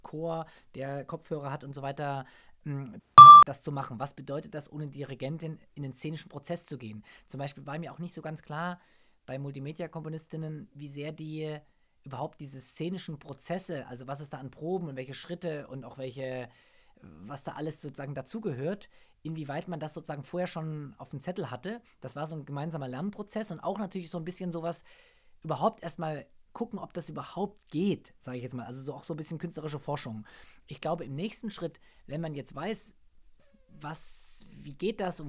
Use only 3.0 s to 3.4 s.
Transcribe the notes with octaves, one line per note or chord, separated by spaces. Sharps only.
D6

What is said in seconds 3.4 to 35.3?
das zu machen. Was bedeutet das, ohne Dirigentin in den szenischen Prozess zu gehen? Zum Beispiel war mir auch nicht so ganz klar bei Multimedia-Komponistinnen, wie sehr die überhaupt diese szenischen Prozesse, also was ist da an Proben und welche Schritte und auch welche was da alles sozusagen dazugehört, inwieweit man das sozusagen vorher schon auf dem Zettel hatte. Das war so ein gemeinsamer Lernprozess und auch natürlich so ein bisschen sowas, überhaupt erstmal gucken, ob das überhaupt geht, sage ich jetzt mal. Also so auch so ein bisschen künstlerische Forschung. Ich glaube, im nächsten Schritt, wenn man jetzt weiß, was, wie geht das und